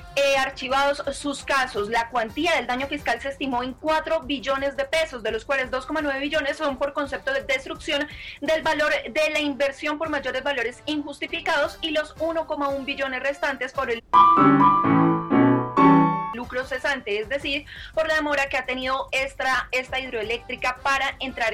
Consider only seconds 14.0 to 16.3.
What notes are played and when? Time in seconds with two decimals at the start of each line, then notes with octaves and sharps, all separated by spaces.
14.14 B5 D6
14.37 D3 G3 C#4 C#6 E6
14.60 B5 D6
14.84 A2 E3 A3 C#4
15.30 B2 A3 C#4
15.77 E3 G3 C#4 A5 C#6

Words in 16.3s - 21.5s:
lucro cesante, es decir, por la demora que ha tenido esta, esta hidroeléctrica para entrar